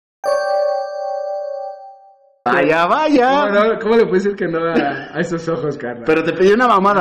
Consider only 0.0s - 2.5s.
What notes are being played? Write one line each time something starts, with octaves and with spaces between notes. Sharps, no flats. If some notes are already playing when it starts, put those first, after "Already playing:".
C#5 D5 G5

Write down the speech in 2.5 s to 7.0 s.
Vaya, vaya. ¿Cómo, no? ¿Cómo le puedo decir que no a, a esos ojos, carnal? Pero te pidió una mamada.